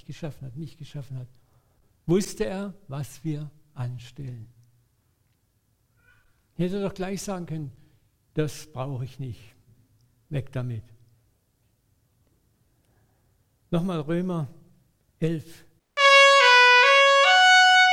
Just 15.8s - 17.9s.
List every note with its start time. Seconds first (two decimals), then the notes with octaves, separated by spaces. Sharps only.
15.98 C#5
16.41 B4
16.83 C#5
17.25 F#5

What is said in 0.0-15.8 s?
geschaffen hat, mich geschaffen hat, wusste er, was wir anstellen. Ich hätte doch gleich sagen können, das brauche ich nicht. Weg damit. Nochmal Römer 11,